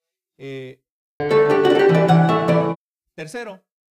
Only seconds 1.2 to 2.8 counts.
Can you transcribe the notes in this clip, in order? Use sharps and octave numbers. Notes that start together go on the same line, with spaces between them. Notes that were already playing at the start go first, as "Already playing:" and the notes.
Already playing: D3
A3 A4
D4 G4
F#4
D4 A4
G4
E3
D5
E3 F#5
A3 E5
E3 D5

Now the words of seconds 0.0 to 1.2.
Eh,